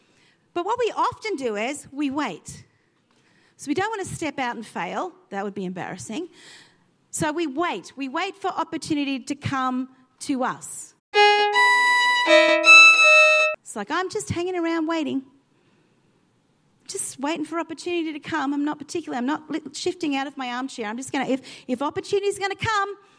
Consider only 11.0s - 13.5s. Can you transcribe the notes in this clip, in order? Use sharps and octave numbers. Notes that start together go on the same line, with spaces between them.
G#4
B5
E4 D#5
E6
D#5 E6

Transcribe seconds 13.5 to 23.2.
It's like, I'm just hanging around waiting. Just waiting for opportunity to come. I'm not particular. I'm not shifting out of my armchair. I'm just going to, if, if opportunity is going to come,